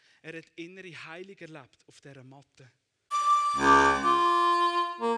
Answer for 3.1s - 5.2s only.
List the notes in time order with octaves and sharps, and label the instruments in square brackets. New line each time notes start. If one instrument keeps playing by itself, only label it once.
[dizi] D6
[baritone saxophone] C#2
F4
A#3